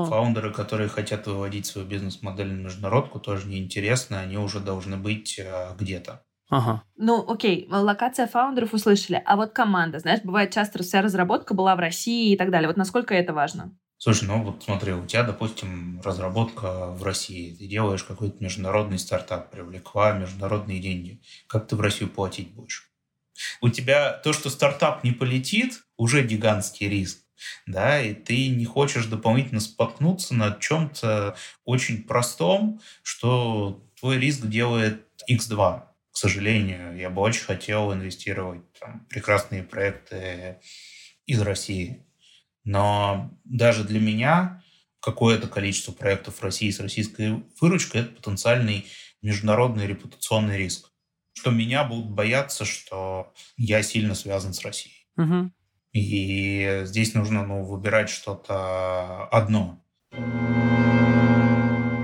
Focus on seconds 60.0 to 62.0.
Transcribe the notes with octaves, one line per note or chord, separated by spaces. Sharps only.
E2 A#2 C5